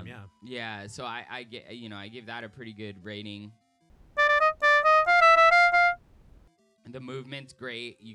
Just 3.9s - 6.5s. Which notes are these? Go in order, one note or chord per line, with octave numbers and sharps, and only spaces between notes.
D5
D5
D#5
D5
D#5
F5
E5
E5
F5
F5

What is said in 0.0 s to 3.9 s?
um, yeah. Yeah, so I, I get you know I give that a pretty good rating.